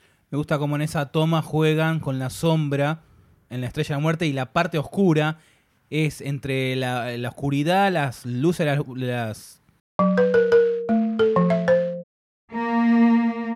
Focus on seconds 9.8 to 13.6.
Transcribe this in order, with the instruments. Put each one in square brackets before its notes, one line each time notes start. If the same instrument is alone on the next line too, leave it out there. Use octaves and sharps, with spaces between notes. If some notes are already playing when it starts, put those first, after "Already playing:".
[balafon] F#3
B4
A#4
A#4
A3
A4
F3
E5
C5
[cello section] A#3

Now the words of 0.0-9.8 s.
Me gusta como en esa toma juegan con la sombra en la estrella de la muerte y la parte oscura es entre la, la oscuridad, las luces de las, las-